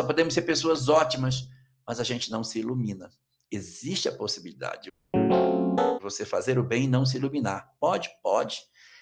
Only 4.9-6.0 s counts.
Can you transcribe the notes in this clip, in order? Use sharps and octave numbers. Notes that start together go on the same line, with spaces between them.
A2 C#3 F#3
F#3 A3 C4 C#4 F4
A#3 B3 C#4 G#4 A4 B4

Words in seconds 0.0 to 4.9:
podemos ser pessoas ótimas, mas a gente não se ilumina. Existe a possibilidade de